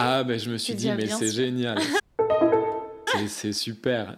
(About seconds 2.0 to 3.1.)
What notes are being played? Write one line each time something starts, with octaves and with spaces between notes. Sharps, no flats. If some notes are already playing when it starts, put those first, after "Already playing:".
A4
D#5
E4
A4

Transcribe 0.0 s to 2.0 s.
Ah, ben je me suis dit, mais c'est génial,